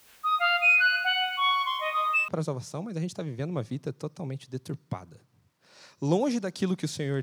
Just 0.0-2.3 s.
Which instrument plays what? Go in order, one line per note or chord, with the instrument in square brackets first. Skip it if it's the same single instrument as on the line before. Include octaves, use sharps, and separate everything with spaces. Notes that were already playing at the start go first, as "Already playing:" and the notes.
[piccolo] D#6
F5
D#7
F#6
F#5
C#6
C6
D#5
D#6
E7